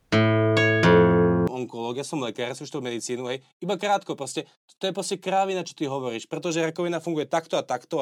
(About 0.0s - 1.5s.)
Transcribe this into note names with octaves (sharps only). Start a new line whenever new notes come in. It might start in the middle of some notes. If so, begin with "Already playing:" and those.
A2
C#5
F2